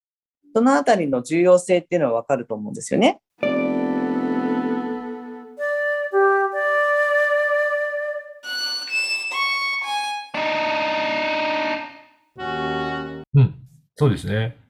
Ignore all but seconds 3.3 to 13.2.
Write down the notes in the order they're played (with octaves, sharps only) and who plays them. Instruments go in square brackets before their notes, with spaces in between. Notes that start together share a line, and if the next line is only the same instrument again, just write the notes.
[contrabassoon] F1 [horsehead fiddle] B3 A4 [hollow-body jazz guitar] D5
[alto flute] D5
G4
D5
[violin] F#6
E7
C#6
G#5
[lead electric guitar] D4 D#4
[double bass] D#2 [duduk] C#4 [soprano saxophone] F#4